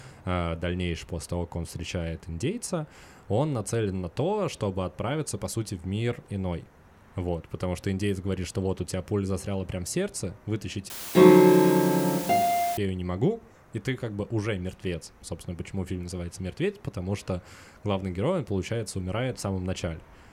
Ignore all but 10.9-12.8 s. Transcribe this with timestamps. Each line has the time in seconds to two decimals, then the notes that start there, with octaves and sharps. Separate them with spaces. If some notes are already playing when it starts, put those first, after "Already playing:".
11.15 D3 F3 F#3 C#4 D#4
12.29 F5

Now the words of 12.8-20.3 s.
ее не могу, и ты как бы уже мертвец. Собственно, почему фильм называется «Мертвец», потому что главный герой, он, получается, умирает в самом начале.